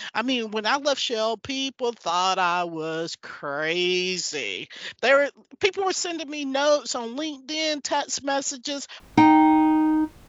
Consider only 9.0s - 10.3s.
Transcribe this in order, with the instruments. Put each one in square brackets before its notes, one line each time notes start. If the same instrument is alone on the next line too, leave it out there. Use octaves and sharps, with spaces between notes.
[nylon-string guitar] D#4 G5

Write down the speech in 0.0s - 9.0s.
I mean, when I left Shell, people thought I was crazy. There, people were sending me notes on LinkedIn, text messages.